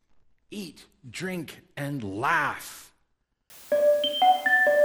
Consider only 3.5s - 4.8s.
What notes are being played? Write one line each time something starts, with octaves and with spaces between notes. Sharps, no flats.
D5
G7
F#5
A6
D5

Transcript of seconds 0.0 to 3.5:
Eat, drink, and laugh